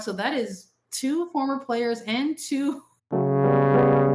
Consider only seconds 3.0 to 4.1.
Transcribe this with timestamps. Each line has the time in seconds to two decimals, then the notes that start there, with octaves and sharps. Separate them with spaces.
3.12 C#3 F#3 A3
3.44 G3 B3
3.74 G3 B3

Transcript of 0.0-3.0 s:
So that is two former players and two